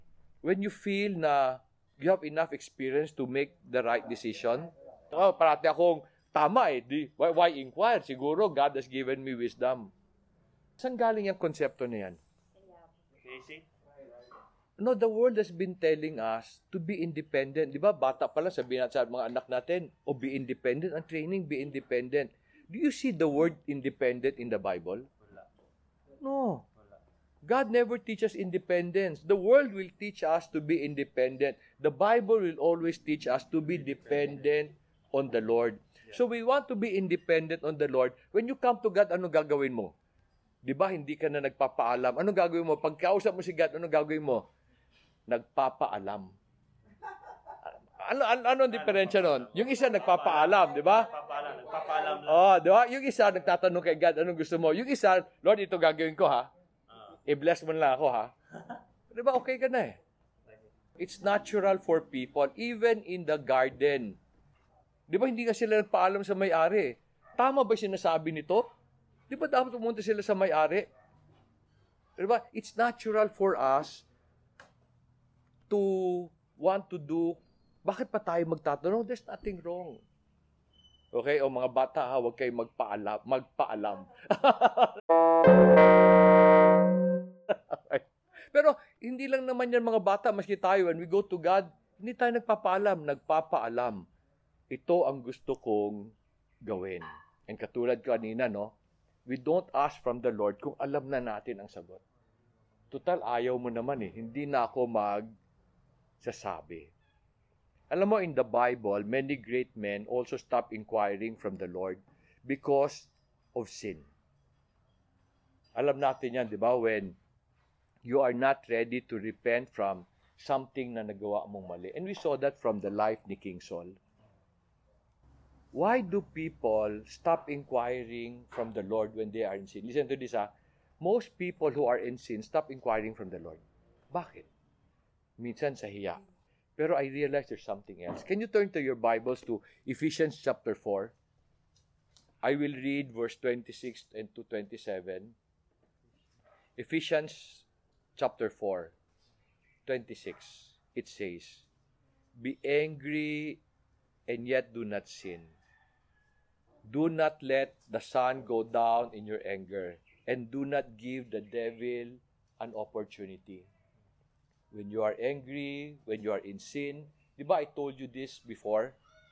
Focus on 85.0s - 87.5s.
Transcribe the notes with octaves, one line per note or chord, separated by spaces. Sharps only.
E3
D2 F#3 C5
D#3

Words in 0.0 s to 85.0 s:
when you feel na you have enough experience to make the right decision, oh, parati akong tama eh. Di, why, why inquire? Siguro God has given me wisdom. Saan galing yung konsepto na yan? Casey? No, the world has been telling us to be independent. Di ba, bata pa lang, sabihin natin sa mga anak natin, o be independent. Ang training, be independent. Do you see the word independent in the Bible? No. God never teaches independence. The world will teach us to be independent. The Bible will always teach us to be dependent on the Lord. So we want to be independent on the Lord. When you come to God, ano gagawin mo? Di ba, hindi ka na nagpapaalam. Ano gagawin mo? Pagkausap mo si God, ano gagawin mo? Nagpapaalam. Ano, ano, ano ang diferensya nun? Yung isa nagpapaalam, di ba? Nagpapaalam. Nagpapaalam. Oh, di ba? Yung isa nagtatanong kay God, anong gusto mo? Yung isa, Lord, ito gagawin ko ha. I-bless mo lang ako ha. Di ba? Okay ka na eh. It's natural for people, even in the garden. Di ba hindi ka sila nagpaalam sa may-ari? Tama ba sinasabi nito? Di ba dapat pumunta sila sa may-ari? Di ba? It's natural for us to want to do, bakit pa tayo magtatanong? There's nothing wrong. Okay? O mga bata, ha, huwag kayo magpaalam. magpaalam.